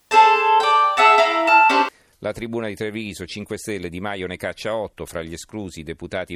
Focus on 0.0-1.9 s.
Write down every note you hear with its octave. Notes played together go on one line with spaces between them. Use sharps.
G#4 A4 C5 A5
D5 G5
G#4 E5 F#5 A5
E4 F5 A#5
A5 F6
C#4 D4 G4 C5